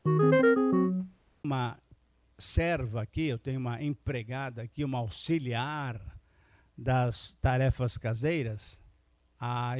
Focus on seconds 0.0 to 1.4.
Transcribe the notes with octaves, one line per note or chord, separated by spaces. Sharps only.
D#3 F#4
C4 G#4
C5
C4 A#4
C4 G#4
F#3 F#4